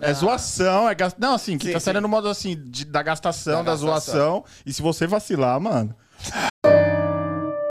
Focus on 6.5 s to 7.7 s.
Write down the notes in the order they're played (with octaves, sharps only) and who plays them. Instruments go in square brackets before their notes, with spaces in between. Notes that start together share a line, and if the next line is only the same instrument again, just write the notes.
[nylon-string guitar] G2 C#3 E3 [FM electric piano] D#4 [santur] D5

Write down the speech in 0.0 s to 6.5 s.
É Ah, zoação, é gast... Não, assim, quinta Sim, série sim. no modo assim, de- da gastação, Da da, gastação. zoação. E se você vacilar, mano,